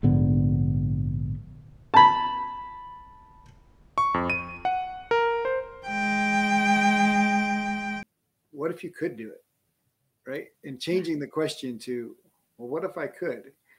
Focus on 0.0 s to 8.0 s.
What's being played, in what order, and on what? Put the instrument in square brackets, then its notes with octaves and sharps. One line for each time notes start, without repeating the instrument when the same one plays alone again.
[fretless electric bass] A#1 G#2 D3 B3
[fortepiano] A5 B5
[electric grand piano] C#6
F2
D#7
F#5
A#4
C5
[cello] G#3 G5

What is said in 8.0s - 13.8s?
what if you could do it right? And changing the question to, well, what if I could?